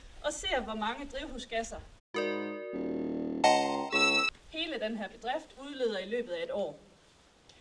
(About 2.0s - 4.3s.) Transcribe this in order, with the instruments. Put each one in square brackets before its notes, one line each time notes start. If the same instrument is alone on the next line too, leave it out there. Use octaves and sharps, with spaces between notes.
[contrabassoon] G#2 [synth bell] F#4 A#4 D5
[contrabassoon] D#1
[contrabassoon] C#2 [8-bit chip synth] D#5 F#5 A5 [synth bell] G5 A#5 C6
[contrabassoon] C#2 [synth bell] G#4 [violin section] E6